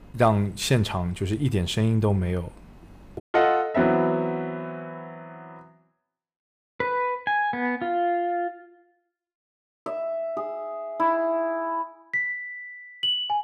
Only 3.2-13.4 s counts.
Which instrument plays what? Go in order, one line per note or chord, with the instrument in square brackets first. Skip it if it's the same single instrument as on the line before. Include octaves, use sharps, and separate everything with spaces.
[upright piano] F4 A4 D#5 F#5
E3 F#3 B3 C4 E5
[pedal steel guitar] B4
G#5
B3
F4
[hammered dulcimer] E5
G#4
E4
[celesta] B6
F#7
G#5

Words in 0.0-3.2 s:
让现场就是一点声音都没有。